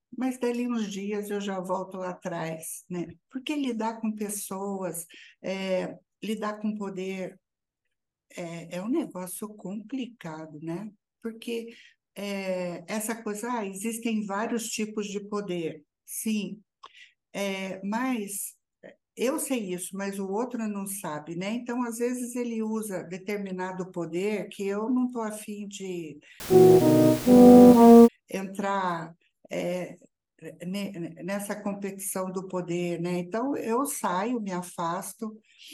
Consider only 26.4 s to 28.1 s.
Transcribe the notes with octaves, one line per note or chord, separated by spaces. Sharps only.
A#2 E3 F#4
B2 D3 D#3 D#4
A1 F2 G3 B3
A#3